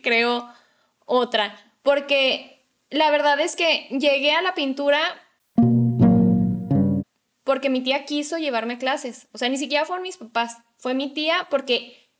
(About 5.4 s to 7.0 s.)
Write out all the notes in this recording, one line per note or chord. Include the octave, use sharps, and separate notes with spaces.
B2 A#3
G#1 A#2 F#3 A#3
G2 C#3